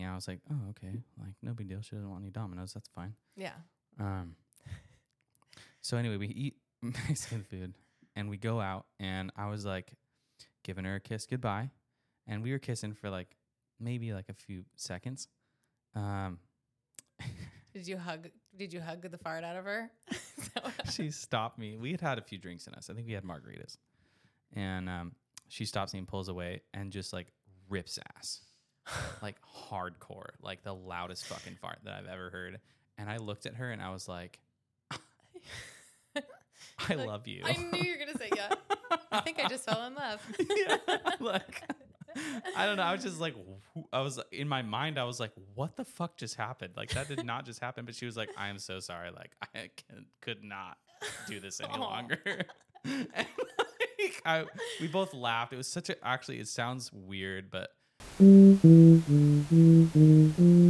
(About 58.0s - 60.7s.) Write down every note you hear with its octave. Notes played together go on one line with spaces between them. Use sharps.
G3
E3
D3
E3
D#3
F3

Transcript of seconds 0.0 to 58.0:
I was like, oh, okay. Like, no big deal. She doesn't want any Domino's. That's fine. Yeah. Um, so anyway, we eat Mexican food and we go out and I was like giving her a kiss goodbye. And we were kissing for like maybe like a few seconds. Um, Did you hug? Did you hug the fart out of her? Is that what- she stopped me. We had had a few drinks in us. I think we had margaritas. And um, she stops me and pulls away and just like rips ass. like hardcore, like the loudest fucking fart that I've ever heard. And I looked at her and I was like, I love you. I knew you were gonna say yeah. I think I just fell in love. like, I don't know. I was just like, I was in my mind, I was like, what the fuck just happened? Like, that did not just happen. But she was like, I am so sorry. Like, I can, could not do this any longer. and like, I, we both laughed. It was such a, actually, it sounds weird, but